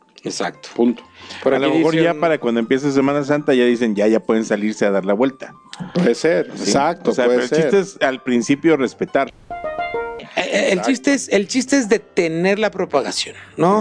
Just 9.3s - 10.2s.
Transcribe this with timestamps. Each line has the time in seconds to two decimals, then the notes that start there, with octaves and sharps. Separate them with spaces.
9.51 F5
9.64 D#5
9.78 F5
9.94 A#4